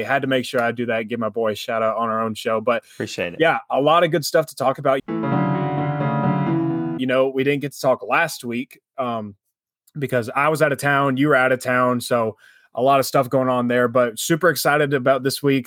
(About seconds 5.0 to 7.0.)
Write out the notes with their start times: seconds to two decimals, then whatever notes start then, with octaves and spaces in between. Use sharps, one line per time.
5.08 E3 A3
5.23 C#3
5.32 D3 F#3
5.55 F#4
5.78 D3 D4
6.00 C#3 A3
6.23 D3 F#3
6.46 C#3 E3
6.70 B3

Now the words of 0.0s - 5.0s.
Had to make sure I do that. Give my boy a shout out on our own show. But Appreciate it. yeah, a lot of good stuff to talk about.